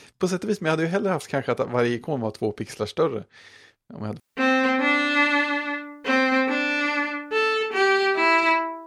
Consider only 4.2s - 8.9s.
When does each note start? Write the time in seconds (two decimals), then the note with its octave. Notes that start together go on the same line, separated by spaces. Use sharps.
4.38 C4
4.80 D4
6.05 C4
6.48 D4
7.32 A4
7.73 G4
8.16 E4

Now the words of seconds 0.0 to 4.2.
på sätt och vis, men jag hade ju hellre haft kanske att varje ikon var två pixlar större. Om jag hade